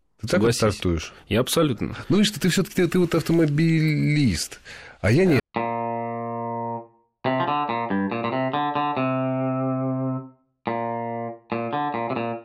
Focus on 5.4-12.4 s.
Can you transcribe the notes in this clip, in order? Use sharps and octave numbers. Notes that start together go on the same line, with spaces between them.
A#2
C3
F3
D3
A#2
G2
A#2
A#2
C3
D3
D3
C3
A#2
A#2
D3
A#2
C3
A#2